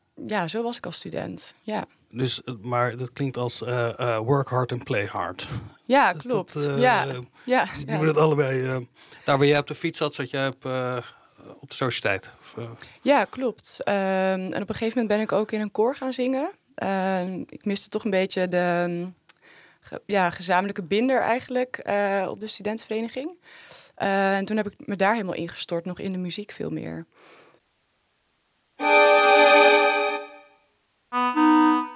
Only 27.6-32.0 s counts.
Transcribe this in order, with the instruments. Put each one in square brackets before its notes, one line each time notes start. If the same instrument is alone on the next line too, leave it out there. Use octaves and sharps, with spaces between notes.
[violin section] D4 G#4 D5 G5 D#6 D7
[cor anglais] B3
[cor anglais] B3 [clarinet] D#4